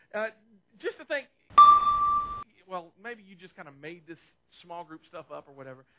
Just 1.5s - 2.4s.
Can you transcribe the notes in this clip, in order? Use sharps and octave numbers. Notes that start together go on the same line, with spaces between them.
D6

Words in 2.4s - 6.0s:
well, maybe you just kind of made this small group stuff up or whatever.